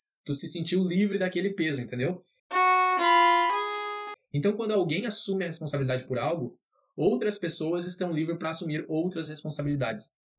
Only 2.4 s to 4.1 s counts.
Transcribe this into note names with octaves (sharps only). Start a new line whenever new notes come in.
F#4
F4 B5
G#4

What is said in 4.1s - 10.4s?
Então, quando alguém assume a responsabilidade por algo, outras pessoas estão livres para assumir outras responsabilidades.